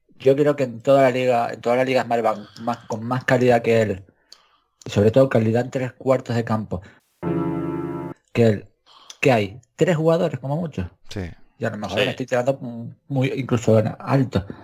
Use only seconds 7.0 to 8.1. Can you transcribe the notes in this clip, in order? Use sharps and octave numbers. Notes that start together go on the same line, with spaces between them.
F2 C#3 E3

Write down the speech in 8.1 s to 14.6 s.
que él, que hay tres jugadores como mucho. Sí. Y a lo mejor estoy tirando muy incluso alto.